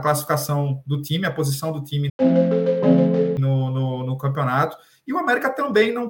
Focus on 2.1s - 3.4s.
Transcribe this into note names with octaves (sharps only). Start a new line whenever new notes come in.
F3 A3 C4 C5
C5
A4
C5
D3 F3 A3 C4 D5
C5
A4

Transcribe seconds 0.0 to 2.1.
classificação do time, a posição do time